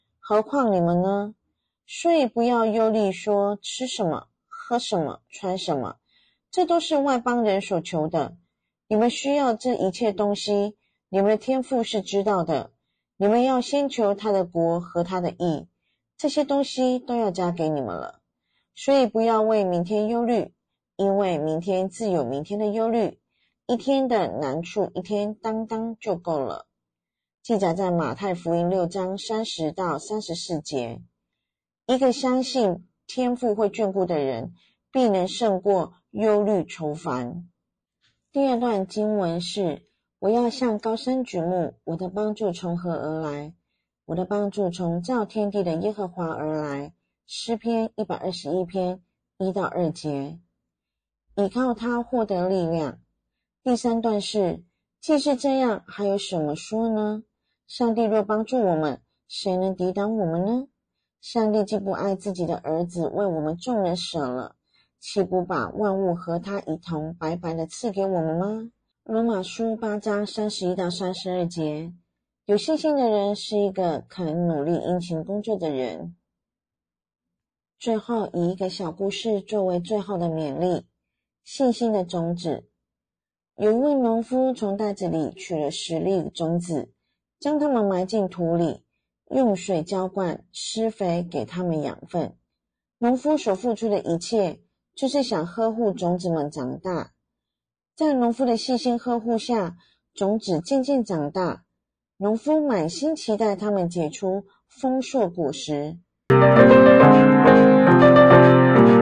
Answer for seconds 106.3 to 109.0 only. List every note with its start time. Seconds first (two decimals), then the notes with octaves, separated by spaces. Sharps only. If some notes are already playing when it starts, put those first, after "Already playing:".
Already playing: C3 G3 A#3
106.41 D5
106.56 A#2 G3 C4 D5
106.71 C5
106.86 D5
107.00 D3 G#3 C4 C5
107.44 D#3 G#3 C4
107.87 C3 F3 C4
108.02 D5
108.16 D5
108.30 C3 F3 C4 D5
108.74 A#2 G3 A#3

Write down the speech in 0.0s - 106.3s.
何况你们呢？所以不要忧虑，说吃什么、喝什么、穿什么，这都是外邦人所求的。你们需要这一切东西。你们的天父是知道的，你们要先求他的国和他的义，这些东西都要加给你们了。所以不要为明天忧虑，因为明天自有明天的忧虑，一天的难处一天当当就够了。记载在马太福音六章三十到三十四节。一个相信天父会眷顾的人，必能胜过忧虑愁烦。第二段经文是。我要向高山举目，我的帮助从何而来？我的帮助从造天地的耶和华而来。诗篇一百二十一篇一到二节，倚靠他获得力量。第三段是，既是这样，还有什么说呢？上帝若帮助我们，谁能抵挡我们呢？上帝既不爱自己的儿子为我们众人舍了，岂不把万物和他一同白白的赐给我们吗？罗马书八章三十一到三十二节，有信心的人是一个肯努力殷勤工作的人。最后以一个小故事作为最后的勉励：信心的种子。有一位农夫从袋子里取了十粒种子，将它们埋进土里，用水浇灌、施肥，给它们养分。农夫所付出的一切，就是想呵护种子们长大。在农夫的细心呵护下，种子渐渐长大。农夫满心期待它们结出丰硕果实。